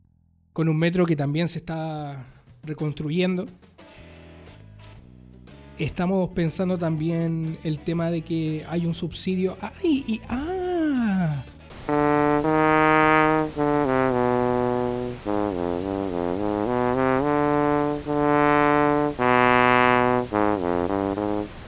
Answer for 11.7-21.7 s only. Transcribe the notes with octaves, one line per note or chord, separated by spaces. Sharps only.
D3
D#3
D3
C3
B2
G#2
F2
G2
F2
G#2
B2
C3
D3
D3
B2
G#2
F2
G2
G#2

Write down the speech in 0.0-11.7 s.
con un metro que también se está reconstruyendo Estamos pensando también el tema de que hay un subsidio. ¡Ay! Y, ¡Ah!